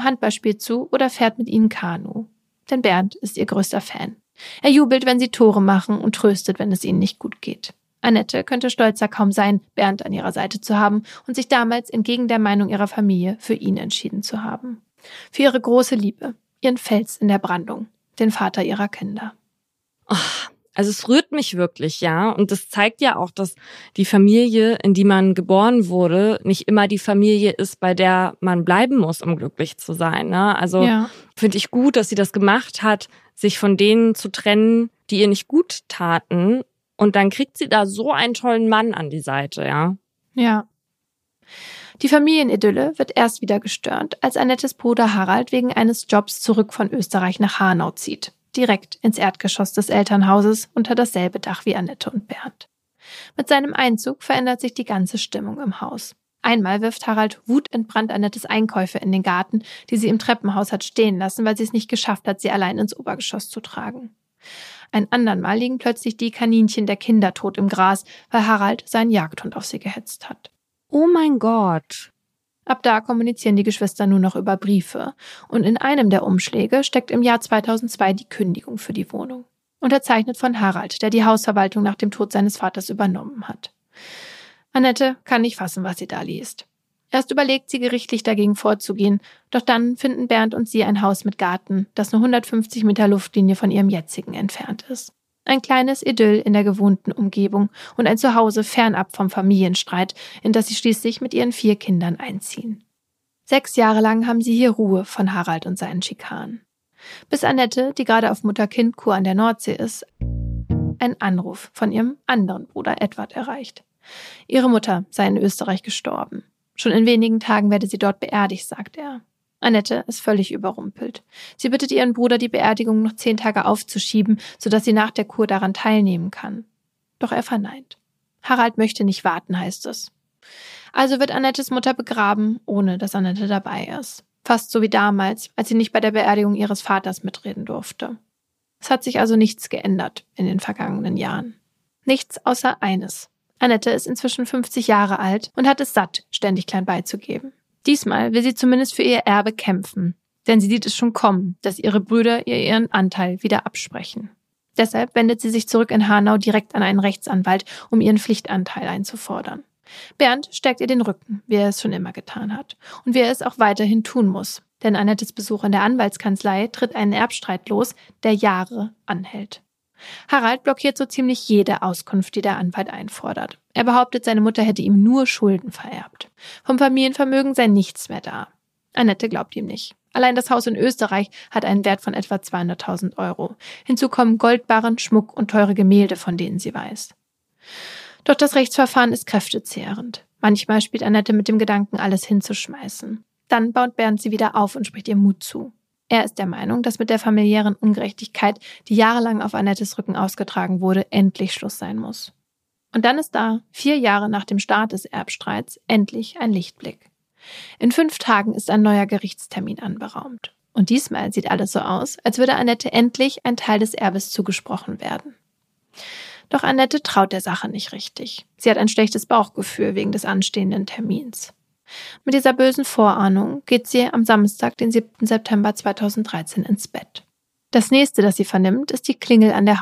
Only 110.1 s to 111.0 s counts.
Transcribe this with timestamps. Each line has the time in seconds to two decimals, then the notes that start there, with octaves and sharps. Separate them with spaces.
110.21 A#1
110.70 F2 A#2 D#3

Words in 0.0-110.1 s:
Handballspiel zu oder fährt mit ihnen Kanu. Denn Bernd ist ihr größter Fan. Er jubelt, wenn sie Tore machen und tröstet, wenn es ihnen nicht gut geht. Annette könnte stolzer kaum sein, Bernd an ihrer Seite zu haben und sich damals entgegen der Meinung ihrer Familie für ihn entschieden zu haben. Für ihre große Liebe, ihren Fels in der Brandung, den Vater ihrer Kinder. Oh, also es rührt mich wirklich, ja. Und das zeigt ja auch, dass die Familie, in die man geboren wurde, nicht immer die Familie ist, bei der man bleiben muss, um glücklich zu sein. Ne? Also ja. finde ich gut, dass sie das gemacht hat, sich von denen zu trennen, die ihr nicht gut taten. Und dann kriegt sie da so einen tollen Mann an die Seite, ja. Ja. Die Familienidylle wird erst wieder gestört, als Annettes Bruder Harald wegen eines Jobs zurück von Österreich nach Hanau zieht direkt ins Erdgeschoss des Elternhauses unter dasselbe Dach wie Annette und Bernd. Mit seinem Einzug verändert sich die ganze Stimmung im Haus. Einmal wirft Harald wutentbrannt Annettes Einkäufe in den Garten, die sie im Treppenhaus hat stehen lassen, weil sie es nicht geschafft hat, sie allein ins Obergeschoss zu tragen. Ein andern Mal liegen plötzlich die Kaninchen der Kinder tot im Gras, weil Harald seinen Jagdhund auf sie gehetzt hat. Oh mein Gott. Ab da kommunizieren die Geschwister nur noch über Briefe. Und in einem der Umschläge steckt im Jahr 2002 die Kündigung für die Wohnung. Unterzeichnet von Harald, der die Hausverwaltung nach dem Tod seines Vaters übernommen hat. Annette kann nicht fassen, was sie da liest. Erst überlegt sie gerichtlich dagegen vorzugehen, doch dann finden Bernd und sie ein Haus mit Garten, das nur 150 Meter Luftlinie von ihrem jetzigen entfernt ist. Ein kleines Idyll in der gewohnten Umgebung und ein Zuhause fernab vom Familienstreit, in das sie schließlich mit ihren vier Kindern einziehen. Sechs Jahre lang haben sie hier Ruhe von Harald und seinen Schikanen. Bis Annette, die gerade auf Mutter-Kind-Kur an der Nordsee ist,